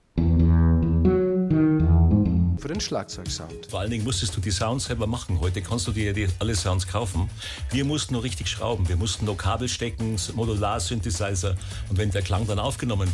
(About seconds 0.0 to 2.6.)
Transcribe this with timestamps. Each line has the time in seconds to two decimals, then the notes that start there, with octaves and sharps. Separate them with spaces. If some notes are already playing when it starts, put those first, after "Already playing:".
0.18 E2
0.39 E2
0.82 E2
1.05 F#3
1.50 D#3
1.80 E2
2.11 G#2
2.25 F2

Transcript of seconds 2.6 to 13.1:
für den Schlagzeugsound. Vor allen Dingen musstest du die Sounds selber machen. Heute kannst du dir alle Sounds kaufen. Wir mussten nur richtig schrauben. Wir mussten nur Kabel stecken, Modular-Synthesizer. Und wenn der Klang dann aufgenommen